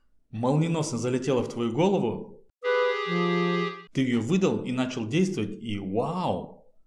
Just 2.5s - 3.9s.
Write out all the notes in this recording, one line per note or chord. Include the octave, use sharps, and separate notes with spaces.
G4 G#4 B4
F3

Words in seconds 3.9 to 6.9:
Ты ее выдал и начал действовать. И вау,